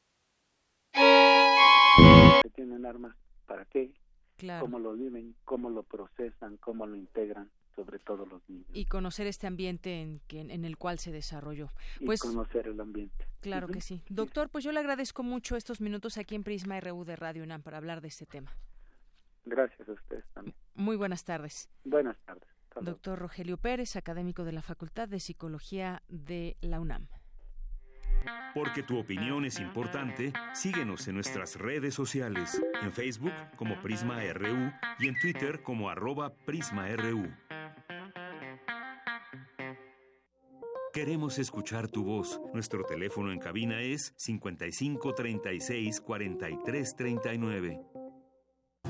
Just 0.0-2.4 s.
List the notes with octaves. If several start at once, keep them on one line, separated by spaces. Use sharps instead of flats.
C#4 A#4 G#5 B5
C6 C#6
G#1 E2 B3 C#4